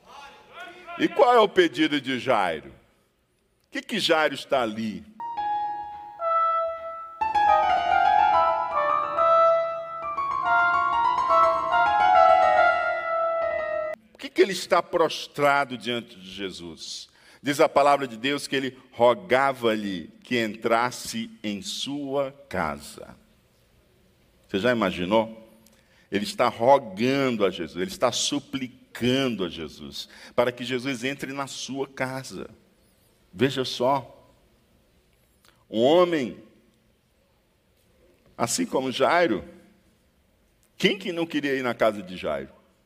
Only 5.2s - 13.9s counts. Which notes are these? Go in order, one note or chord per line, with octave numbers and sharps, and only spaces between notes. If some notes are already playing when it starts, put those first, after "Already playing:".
Already playing: A#5
G#5
E5
A5
G#5
D#5 G5
F#5
F5
F#5
F5 G5
G#5
A5
E5 B5
D6
D5 C#6
D#6
E6
E5 D#6
D6
C#6
C6
F5 A#5
C6
C#6
A#5
B5
C6
E5 C#6
C6
F5 A#5
G#5
F#5
E5 F5
E5
D#5
E5 F5
E5
D#5
E5
D#5